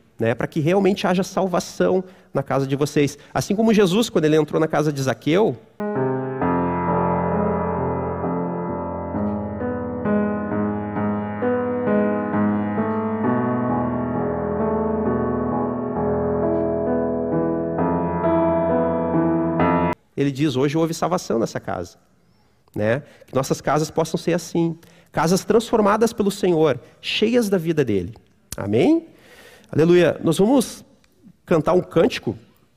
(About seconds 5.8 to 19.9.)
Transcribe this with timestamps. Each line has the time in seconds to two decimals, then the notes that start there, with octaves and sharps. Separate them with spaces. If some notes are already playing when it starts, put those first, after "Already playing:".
Already playing: G#3
5.95 C3
6.41 F2
6.87 F1
7.32 G#3
7.78 C3
8.24 F2
8.69 F1
9.14 G#2
9.60 B3
10.05 G#3
10.51 G#2
10.96 G#2
11.42 B3
11.87 G#3
12.33 G#2
12.77 A3
13.24 B2
13.69 E2
14.14 E1
14.60 A3
15.06 B2
15.51 E2
15.96 E1
16.42 E4
16.87 B3
17.32 E3
17.78 F2
18.24 E4
18.69 B3
19.14 E3
19.59 F2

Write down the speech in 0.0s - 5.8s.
né, para que realmente haja salvação na casa de vocês. Assim como Jesus, quando ele entrou na casa de Zaqueu,